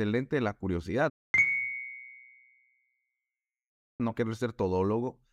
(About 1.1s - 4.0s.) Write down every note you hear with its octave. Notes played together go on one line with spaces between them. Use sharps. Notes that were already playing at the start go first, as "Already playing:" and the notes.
C7 C#7